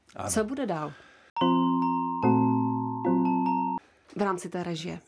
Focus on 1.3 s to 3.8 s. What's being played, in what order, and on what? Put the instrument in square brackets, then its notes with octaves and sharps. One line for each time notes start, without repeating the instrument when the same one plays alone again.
[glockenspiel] A#5
[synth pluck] F3 C4 F4 [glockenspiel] C6
[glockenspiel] A#5
[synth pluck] A#2 A3 C4 F#4 [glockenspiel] A5
[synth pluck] F#3 C4 F4 [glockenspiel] A#5
[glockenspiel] A5
A#5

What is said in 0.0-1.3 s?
Ano. Co bude dál?